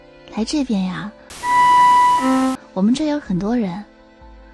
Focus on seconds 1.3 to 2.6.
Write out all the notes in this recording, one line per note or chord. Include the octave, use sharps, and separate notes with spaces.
B5
C4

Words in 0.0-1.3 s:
：“来这边呀，